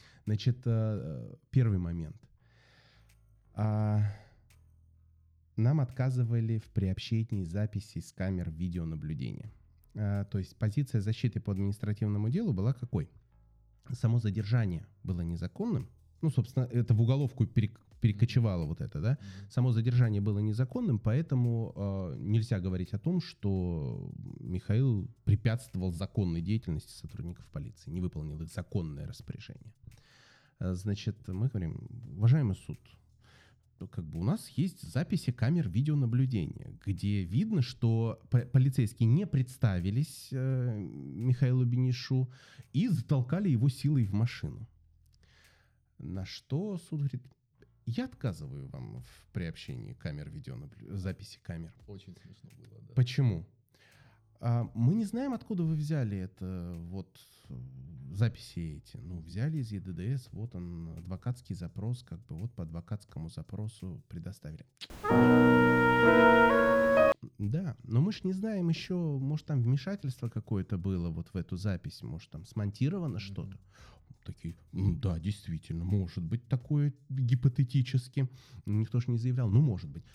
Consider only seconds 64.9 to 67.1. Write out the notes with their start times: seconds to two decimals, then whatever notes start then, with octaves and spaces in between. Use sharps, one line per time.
65.04 G#4
65.09 B2 F#3 B3 D#4 A#4
66.03 A#3 E4 B4
66.50 C#5
66.97 D#5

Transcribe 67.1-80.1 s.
Да, но мы ж не знаем еще, может, там вмешательство какое-то было вот в эту запись, может, там смонтировано что-то. Такие, «М, да, действительно, может быть такое гипотетически. Никто же не заявлял, ну, может быть.